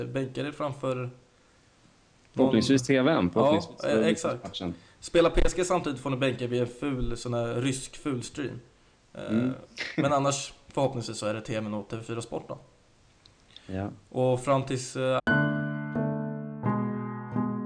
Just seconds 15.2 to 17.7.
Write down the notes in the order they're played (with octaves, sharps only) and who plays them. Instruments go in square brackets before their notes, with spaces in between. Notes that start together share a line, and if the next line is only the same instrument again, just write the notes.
[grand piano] D3 A3 F#6
D3 A3
B2 G#3
B2 G#3